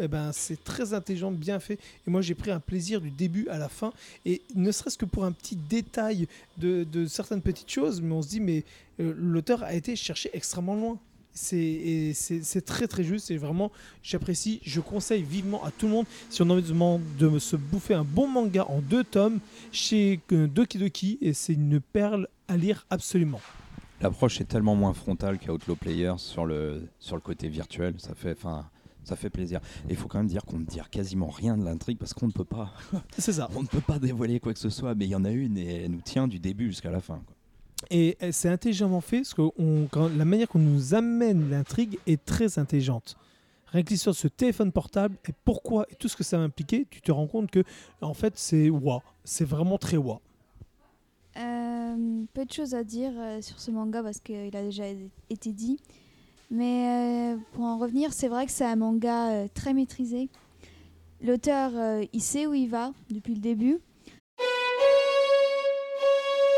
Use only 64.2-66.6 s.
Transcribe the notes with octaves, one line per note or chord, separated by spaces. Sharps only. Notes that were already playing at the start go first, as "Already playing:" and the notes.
B4
C#5
C#5